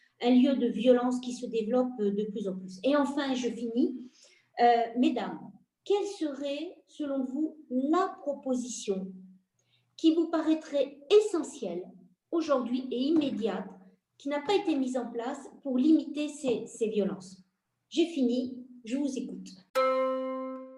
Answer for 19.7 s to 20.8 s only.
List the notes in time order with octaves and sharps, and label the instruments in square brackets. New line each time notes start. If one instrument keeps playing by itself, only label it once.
[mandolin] C4